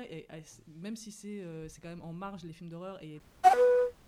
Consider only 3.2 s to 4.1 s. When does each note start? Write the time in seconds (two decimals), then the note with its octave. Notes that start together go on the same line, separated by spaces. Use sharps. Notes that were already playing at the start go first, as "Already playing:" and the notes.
3.44 F#5
3.50 G5
3.56 B4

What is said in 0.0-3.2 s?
Et, et même si c'est euh, c'est quand même en marge les films d'horreur et